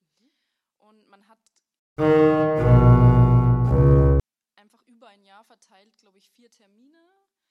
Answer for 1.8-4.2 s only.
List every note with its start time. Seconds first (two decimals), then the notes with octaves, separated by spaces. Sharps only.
1.99 D#3
2.58 A#1 B2
3.66 C#2